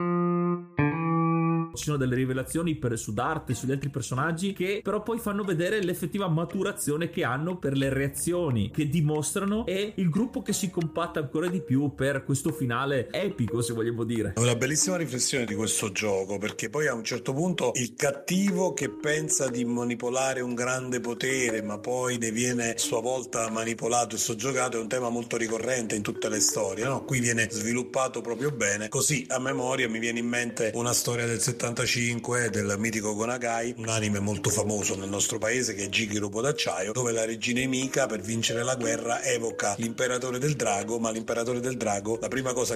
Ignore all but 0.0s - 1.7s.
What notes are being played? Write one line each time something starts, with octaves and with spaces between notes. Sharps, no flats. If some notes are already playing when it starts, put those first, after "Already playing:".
Already playing: F3
D3
E3